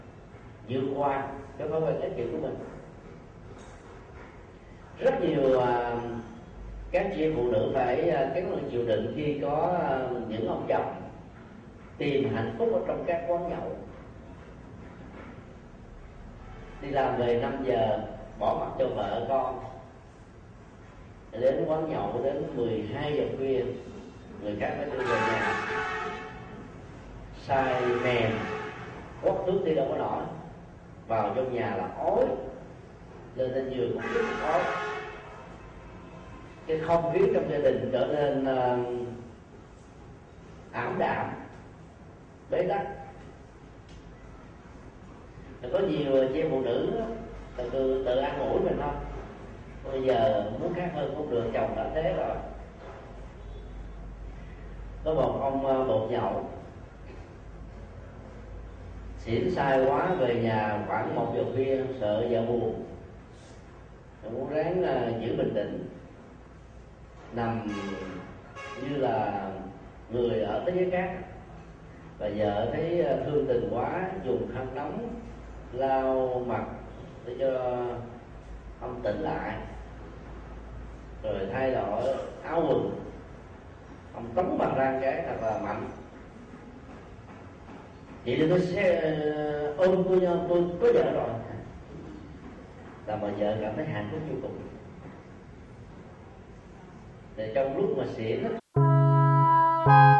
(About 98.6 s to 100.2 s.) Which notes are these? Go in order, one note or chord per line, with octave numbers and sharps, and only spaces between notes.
C#3 E4
C#3 G#4 C5 G#5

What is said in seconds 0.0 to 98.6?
vượt qua cái thói quen tiết kiệm của mình. Rất nhiều à, các chị phụ nữ phải à, cái lần chịu đựng khi có à, những ông chồng tìm hạnh phúc ở trong các quán nhậu. Đi làm về 5 giờ, bỏ mặt cho vợ con. Đến quán nhậu đến 12 giờ khuya, người khác phải đưa về nhà. Sai mềm quất nước đi đâu có nổi. Vào trong nhà là ói, lên trên giường cũng rất ói cái không khí trong gia đình trở nên uh, ảm đạm bế tắc. Có nhiều chị phụ nữ tự, tự, tự ăn ủi mình thôi. Bây giờ muốn khác hơn cũng được chồng đã thế rồi. Có một ông ờ, bột nhậu. Xỉn sai quá về nhà khoảng một giờ khuya sợ vợ buồn. Muốn ráng uh, giữ bình tĩnh nằm như là người ở thế giới khác. Và vợ thấy ờ, thương tình quá, dùng khăn nóng, lau mặt để cho ông tỉnh lại. Rồi thay đổi áo quần. Ông tống bằng răng cái thật là mạnh. Vậy thì tôi xe ờ, ôm tôi nhau, tôi có vợ rồi. Là mà vợ cảm thấy hạnh phúc vô cùng thì trong lúc mà xỉn